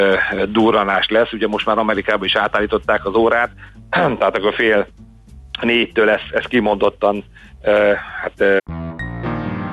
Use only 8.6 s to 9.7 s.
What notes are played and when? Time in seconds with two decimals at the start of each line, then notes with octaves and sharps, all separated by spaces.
8.68 E2
8.99 A#1 A#6
9.23 A#2 D#3 F3
9.44 G2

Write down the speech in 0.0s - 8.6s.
durranás lesz. Ugye most már Amerikában is átállították az órát, tehát akkor fél négytől ezt, ezt kimondottan hát,